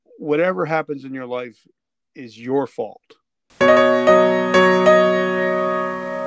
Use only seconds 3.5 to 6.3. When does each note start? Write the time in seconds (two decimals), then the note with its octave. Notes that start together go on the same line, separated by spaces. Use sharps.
3.61 B2 C#5
3.68 D#5
3.77 C#5
4.07 F#3 D#5
4.54 F#3 C#5
4.86 D#5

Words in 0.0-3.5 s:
whatever happens in your life is your fault.